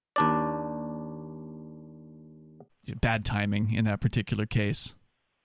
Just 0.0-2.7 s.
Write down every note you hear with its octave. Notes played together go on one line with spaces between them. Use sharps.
D#2 D4 D5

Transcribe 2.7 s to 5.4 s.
it was bad timing in that particular case